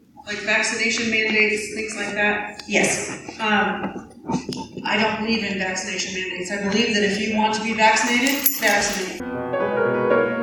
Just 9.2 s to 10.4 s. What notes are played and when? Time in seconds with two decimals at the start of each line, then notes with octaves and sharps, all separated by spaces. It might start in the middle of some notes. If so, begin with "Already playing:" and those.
Already playing: F2 B3
9.34 B2
9.53 C#5
9.60 G#3 B4
9.76 A#4
9.85 B2
9.94 B4
10.10 A#3 A#4 C#5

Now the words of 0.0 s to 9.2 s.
Like vaccination mandates, things like that. Yes. Um, I don't believe in vaccination mandates. I believe that if you want to be vaccinated, vaccinate.